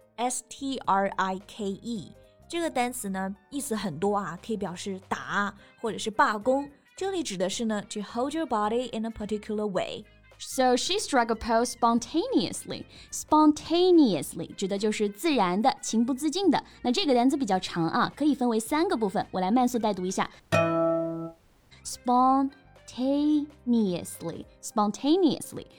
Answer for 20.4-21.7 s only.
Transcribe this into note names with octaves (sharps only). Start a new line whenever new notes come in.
E3 D#5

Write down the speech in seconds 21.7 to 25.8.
Spontaneously, spontaneously.